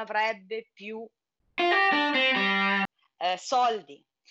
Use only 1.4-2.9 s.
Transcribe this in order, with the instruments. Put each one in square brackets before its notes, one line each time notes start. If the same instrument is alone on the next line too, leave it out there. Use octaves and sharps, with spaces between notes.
[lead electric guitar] F4
[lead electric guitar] G4 [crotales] A#6
[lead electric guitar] D4
[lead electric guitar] C4 [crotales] C7
[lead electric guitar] G3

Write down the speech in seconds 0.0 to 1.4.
avrebbe più